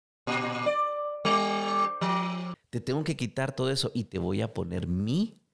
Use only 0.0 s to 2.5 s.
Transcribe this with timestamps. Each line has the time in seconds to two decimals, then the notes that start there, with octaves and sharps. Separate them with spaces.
0.27 A#2
0.66 D5
1.25 G3
2.01 F3